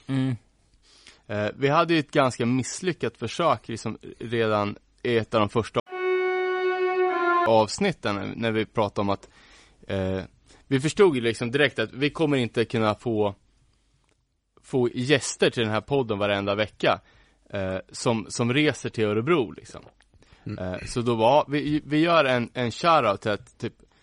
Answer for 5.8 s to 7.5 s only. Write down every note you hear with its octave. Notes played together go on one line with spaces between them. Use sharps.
F#4
F4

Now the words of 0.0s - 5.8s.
Mm. Eh, vi hade ju ett ganska misslyckat försök liksom redan i ett av de första